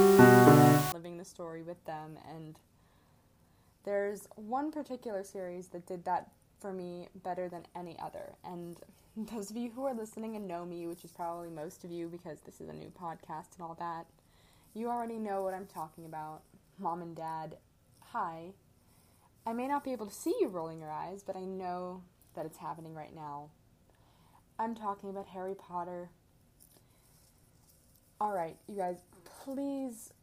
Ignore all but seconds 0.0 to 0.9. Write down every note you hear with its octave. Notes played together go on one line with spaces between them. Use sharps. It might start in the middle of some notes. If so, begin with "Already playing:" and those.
Already playing: G3 F#4
B2
D3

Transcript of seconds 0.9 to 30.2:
living the story with them and there's one particular series that did that for me better than any other. And those of you who are listening and know me, which is probably most of you because this is a new podcast and all that, you already know what I'm talking about. Mom and Dad, hi. I may not be able to see you rolling your eyes, but I know that it's happening right now. I'm talking about Harry Potter. Alright, you guys, please,